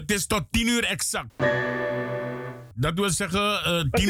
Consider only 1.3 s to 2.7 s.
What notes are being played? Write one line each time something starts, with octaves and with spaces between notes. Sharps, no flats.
C2 B2 D5 G#6 A#6